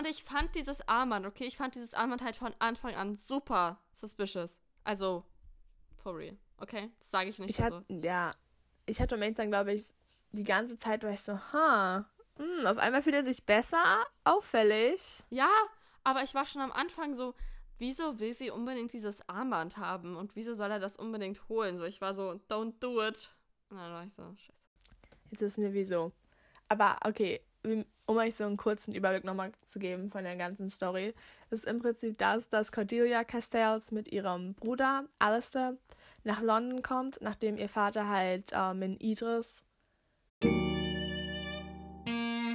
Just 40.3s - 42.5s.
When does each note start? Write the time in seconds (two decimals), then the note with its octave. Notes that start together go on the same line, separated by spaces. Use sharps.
40.43 D#2 F#3 D5 C#7
42.07 A#3